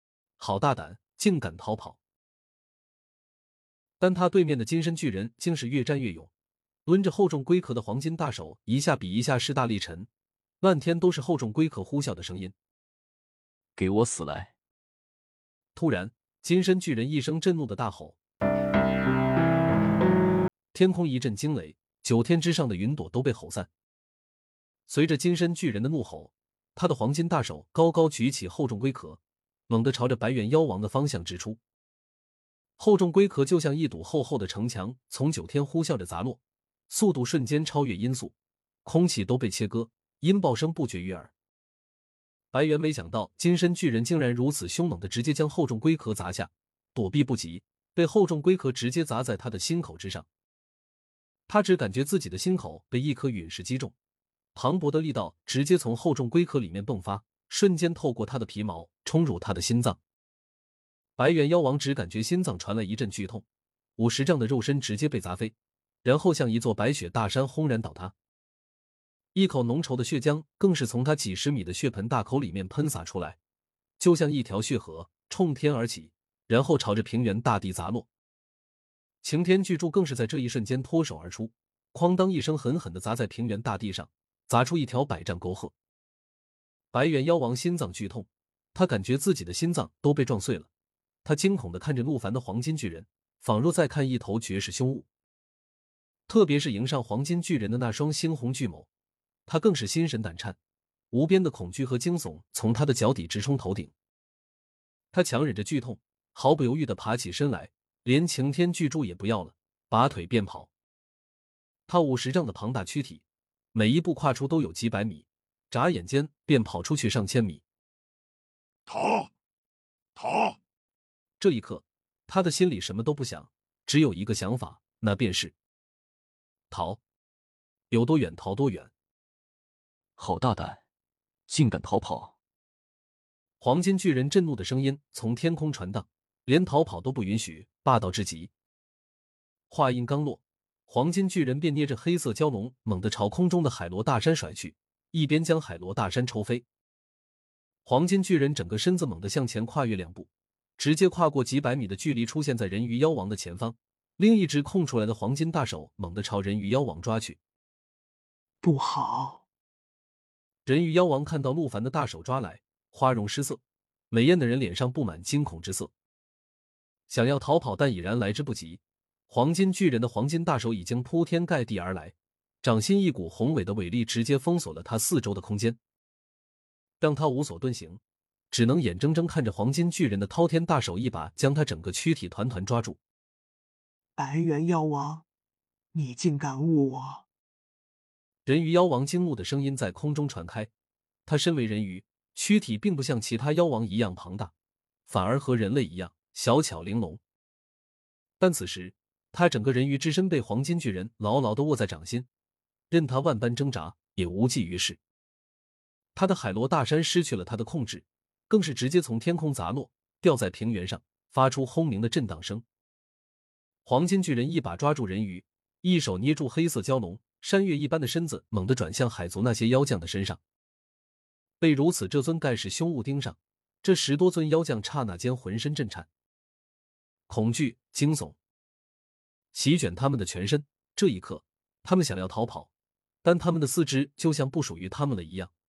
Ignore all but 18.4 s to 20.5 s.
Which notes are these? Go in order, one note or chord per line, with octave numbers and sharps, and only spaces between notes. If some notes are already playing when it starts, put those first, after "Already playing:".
C2 D4
C2
C3
E3
G#1
F#3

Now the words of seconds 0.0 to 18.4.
好大胆，竟敢逃跑！但他对面的金身巨人竟是越战越勇，抡着厚重龟壳的黄金大手，一下比一下势大力沉。漫天都是厚重龟壳呼啸的声音，给我死来！突然，金身巨人一声震怒的大吼，